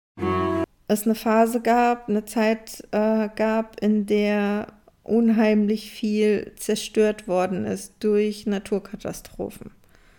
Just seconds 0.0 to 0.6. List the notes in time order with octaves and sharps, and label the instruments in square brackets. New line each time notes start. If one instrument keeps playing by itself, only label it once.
[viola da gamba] F#2 F#3 [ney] E4 F#4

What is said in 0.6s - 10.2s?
es eine Phase gab, eine Zeit äh, gab, in der unheimlich viel zerstört worden ist durch Naturkatastrophen.